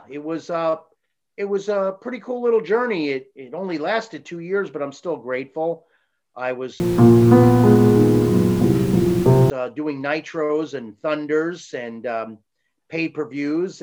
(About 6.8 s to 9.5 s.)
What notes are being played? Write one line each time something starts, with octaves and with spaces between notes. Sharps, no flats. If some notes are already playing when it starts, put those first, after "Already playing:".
Already playing: A#2 F3 A#3
A#2
B3
G#3
D#3
F#2
C2
F3
C3